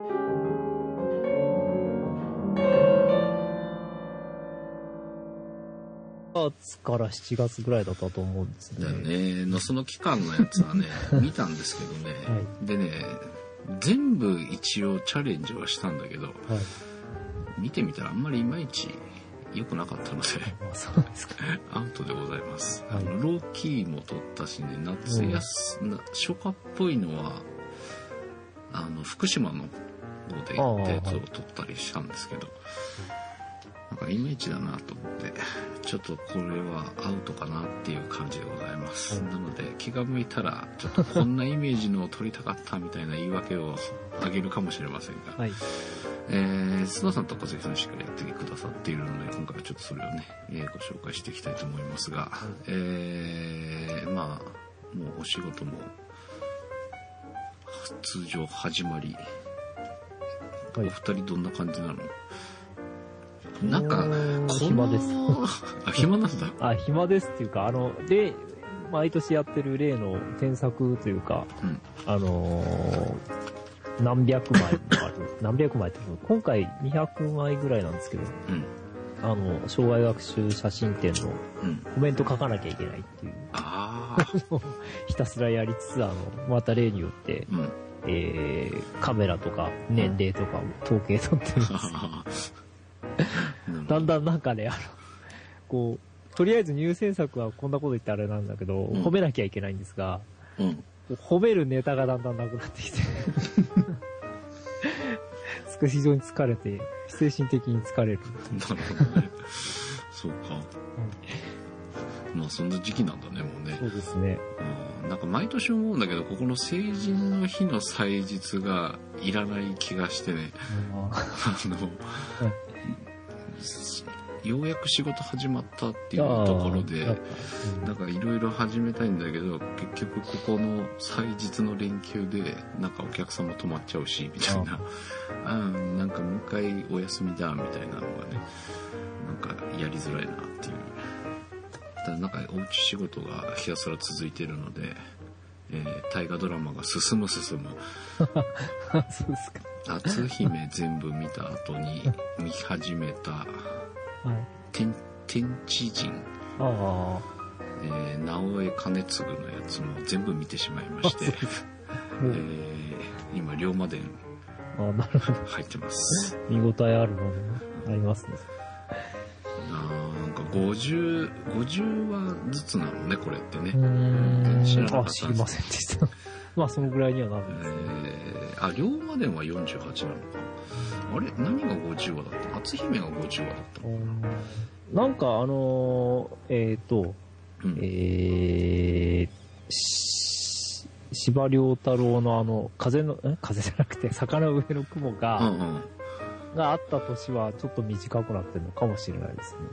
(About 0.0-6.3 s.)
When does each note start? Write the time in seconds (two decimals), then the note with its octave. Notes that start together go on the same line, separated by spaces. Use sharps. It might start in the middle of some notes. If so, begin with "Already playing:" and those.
Already playing: G#3 G#4
0.09 C#4 G4
0.27 D#3 G4
0.45 D#2 G#4
0.62 G#3
0.80 C#4
0.97 F#3 C5
1.15 A#3
1.24 C#5
1.33 D3
1.50 F#2
1.68 F#3
1.85 A#3
2.03 D#3
2.20 A1
2.38 G2
2.56 A1 C#5
2.64 C5
2.72 D#3 C#5
2.90 A1
3.09 F3 D5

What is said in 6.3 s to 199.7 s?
月から7月ぐらいだったと思うんですだよね。ね。のその期間のやつはね、見たんですけどね、はでね、全部一応チャレンジはしたんだけど、はい。見てみたらあんまりいまいち良くなかったので、あ、そうですか。アウトでございます。はいあの、ローキーも撮ったしね、夏休、な初夏っぽいのは、あの、福島の方で行ったやつを撮ったりしたんですけど、なんかイメージだなと思って、ちょっとこれはアウトかなっていう感じでございます。うん。なので、気が向いたら、ちょっとこんなイメージのを撮りたかったみたいな言い訳をあげるかもしれませんが、はい。えー、須田さんと小関さんしっかりやってくださっているので、今回はちょっとそれをね、えーご紹介していきたいと思いますが、えー、まあ、もうお仕事も、通常始まり、はい。お二人どんな感じなの？なんか、暇です。の、あ、暇なんだ。あ、暇ですっていうか、あの、で、毎年やってる例の添削というか、うん。あのー何百枚もある。何百枚っていうの今回200枚ぐらいなんですけど、うん。あの、障害学習写真展のうん。コメント書かなきゃいけないっていう。ひたすらやりつつ、あの、また例によって、うん。えー、カメラとか年齢とかを統計取ってるんですよ。だんだんなんかね、あの、こう、とりあえず入選作はこんなこと言ってあれなんだけど、ん褒めなきゃいけないんですが、うん。褒めるネタがだんだんなくなってきて、少し非常に疲れて、精神的に疲れる。なるほどね。そうか。まあそんな時期なんだね、もうねそ。うですね。うんなんか毎年思うんだけど、ここの成人の日の祭日がいらない気がしてね、ああの、ようやく仕事始まったっていうところで、なんかいろいろ始めたいんだけど、結局ここの祭日の連休で、なんかお客さんも泊まっちゃうし、みたいな。うん、なんかもう一回お休みだ、みたいなのがね、なんかやりづらいなっていう。ただなんかおうち仕事がひたすら続いてるので、えー大河ドラマが進む進む。あそうですか。篤姫全部見た後に見始めたはい。天天地人、あえー、直江兼次のやつも全部見てしまいまして、あ、えもう、ー、今龍馬伝。入ってます。見応えあるのね。ありますね。なんか50、50話ずつなのね、これってね。知らなかったあ、知りませんでした。まあ、そのぐらいにはなるんですね。えー、あ、龍馬伝は48なのか。あれ？何が50話だった？篤姫が50話だったの？なんかあのー、えっ、と、うん。えー、し司馬遼太郎のあの、風の、ん風じゃなくて、坂の上の雲うんが、うん。があった年はちょっと短くなってるのかもしれないですね。